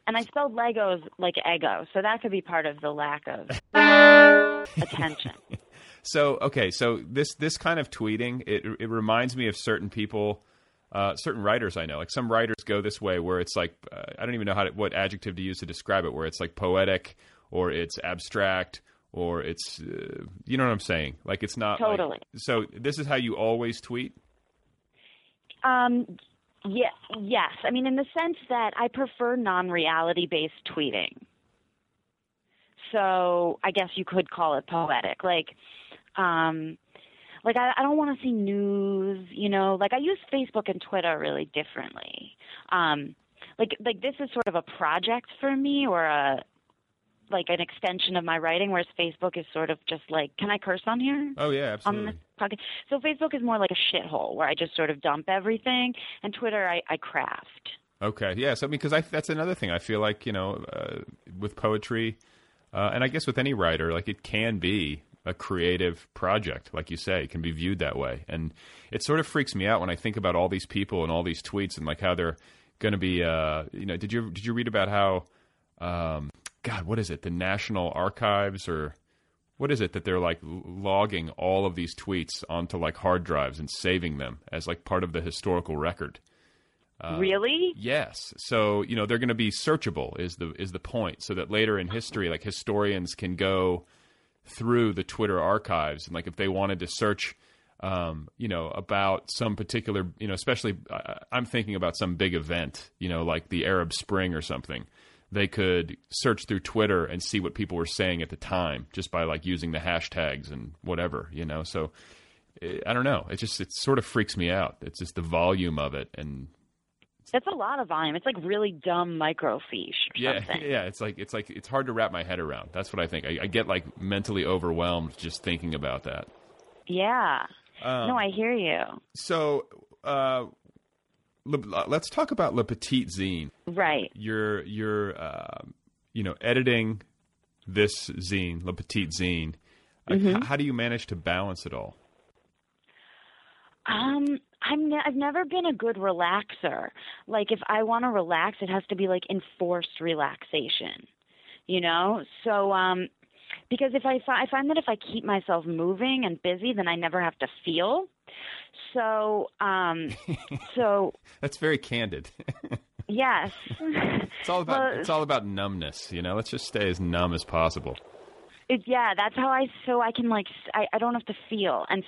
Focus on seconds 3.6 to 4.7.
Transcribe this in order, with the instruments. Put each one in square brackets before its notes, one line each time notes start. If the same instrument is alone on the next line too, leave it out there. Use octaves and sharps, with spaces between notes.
[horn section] G#3 D4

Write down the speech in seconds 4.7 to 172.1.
attention. So okay, so this this kind of tweeting it it reminds me of certain people, uh, certain writers I know. Like some writers go this way, where it's like uh, I don't even know how to, what adjective to use to describe it. Where it's like poetic, or it's abstract, or it's uh, you know what I'm saying. Like it's not like- Totally. so this is how you always tweet. Um, yeah, yes. I mean, in the sense that I prefer non-reality based tweeting. So I guess you could call it poetic. Like, um, like I, I don't want to see news. You know, like I use Facebook and Twitter really differently. Um, like, like this is sort of a project for me, or a like an extension of my writing, whereas Facebook is sort of just like, can I curse on here? Oh yeah, on absolutely. this podcast. So Facebook is more like a shithole where I just sort of dump everything, and Twitter I, I craft. Okay, yeah. So I mean, because that's another thing. I feel like you know, uh, with poetry, uh, and I guess with any writer, like it can be a creative project, like you say, it can be viewed that way, and it sort of freaks me out when I think about all these people and all these tweets and like how they're going to be. Uh, you know, did you did you read about how? Um, God, what is it? The National Archives or what is it that they're like logging all of these tweets onto like hard drives and saving them as like part of the historical record. Uh, really? Yes. So you know they're going to be searchable is the is the point, so that later in history, like historians can go through the Twitter archives and like if they wanted to search, um, you know, about some particular, you know, especially uh, I'm thinking about some big event, you know, like the Arab Spring or something. They could search through Twitter and see what people were saying at the time just by like using the hashtags and whatever, you know. So I don't know. It just it sort of freaks me out. It's just the volume of it and that's a lot of volume. It's like really dumb microfiche. yeah, something. yeah. It's like it's like it's hard to wrap my head around. That's what I think. I, I get like mentally overwhelmed just thinking about that. Yeah. Um, no, I hear you. So, uh, let's talk about Le Petit Zine. Right. You're you're uh, you know editing this zine, Le Petit Zine. Like, Mm-hmm. h- how do you manage to balance it all? Um, I'm ne- I've never been a good relaxer. Like if I want to relax, it has to be like enforced relaxation. You know? So um because if I fi- I find that if I keep myself moving and busy, then I never have to feel. So um so That's very candid. yes. it's all about Well- it's all about numbness. You know, let's just stay as numb as possible. It, yeah, that's how I so I can like I don't have to feel, and